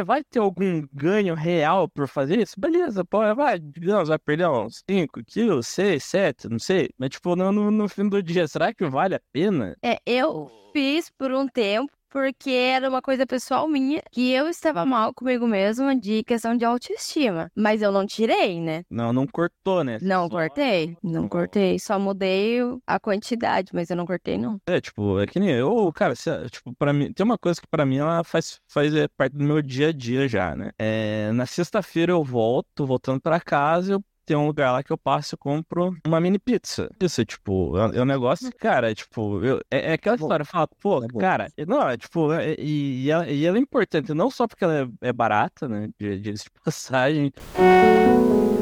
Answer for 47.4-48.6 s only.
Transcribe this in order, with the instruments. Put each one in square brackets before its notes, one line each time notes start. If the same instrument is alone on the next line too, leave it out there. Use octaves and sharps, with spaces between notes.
[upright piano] F#3 [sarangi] F#4
[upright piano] A3
B3
G#3